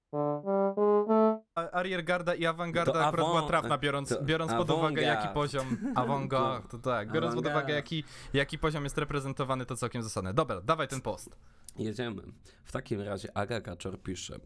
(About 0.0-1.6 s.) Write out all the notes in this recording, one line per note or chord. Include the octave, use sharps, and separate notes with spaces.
D3
G3
G#3
A3